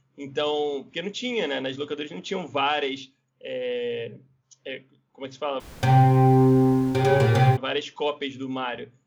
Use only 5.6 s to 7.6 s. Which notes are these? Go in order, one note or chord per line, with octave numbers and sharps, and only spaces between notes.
C3
C3
C#3
A#2
C3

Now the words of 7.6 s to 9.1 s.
Várias cópias do Mario.